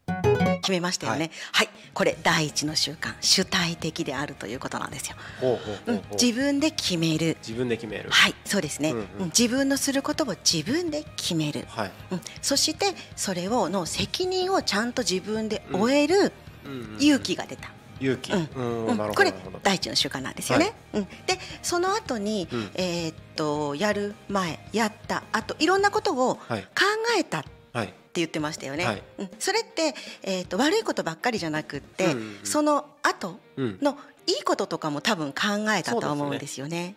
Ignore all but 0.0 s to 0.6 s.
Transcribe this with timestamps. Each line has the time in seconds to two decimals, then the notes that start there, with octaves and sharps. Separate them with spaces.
0.08 F#3
0.24 B2 G#4
0.35 B4
0.40 F#3
0.46 C#5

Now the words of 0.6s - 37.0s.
決めましたよね。ははい、これ第一の習慣主体的であるということなんですよ、自分で決める。自分で決める。はいそうですね、うんうん。うん自分のすることを自分で決める、はい。うん、そしてそれをの責任をちゃんと自分で終える勇気が出た、勇気。これ第一の習慣なんですよね。うん、でその後に、うん。えーっとやる前やった後いろんなことを考はい。えた。はい言ってましたよね。はい。うん、それって、えーっと悪いことばっかりじゃなくって、うんうんうん。その後うん。のいいこととかも多分考えたと思うんですよね。